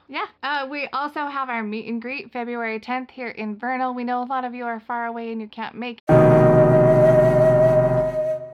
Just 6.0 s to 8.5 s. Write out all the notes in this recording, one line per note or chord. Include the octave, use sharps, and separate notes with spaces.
F1 B2 D#3 D#5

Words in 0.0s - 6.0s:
Yeah. Uh, we also have our meet and greet February 10th here in Vernal. We know a lot of you are far away and you can't make